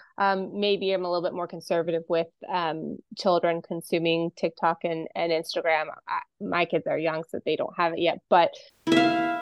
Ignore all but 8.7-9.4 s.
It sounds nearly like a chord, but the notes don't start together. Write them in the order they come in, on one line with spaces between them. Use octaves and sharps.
E4 E5 F5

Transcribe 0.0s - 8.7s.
I um, maybe I'm a little bit more conservative with um, children consuming TikTok and, and Instagram. I, my kids are young, so they don't have it yet, but